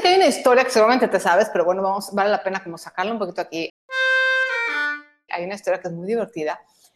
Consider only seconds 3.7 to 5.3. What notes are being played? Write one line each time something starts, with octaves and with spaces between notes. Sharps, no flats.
C5
C5
A#4
D4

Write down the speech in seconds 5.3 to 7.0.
Hay una historia que es muy divertida,